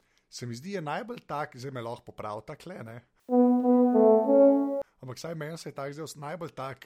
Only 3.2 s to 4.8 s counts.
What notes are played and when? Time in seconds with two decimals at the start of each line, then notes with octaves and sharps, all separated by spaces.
3.30 B3
3.61 B3
3.94 A3
4.26 C#4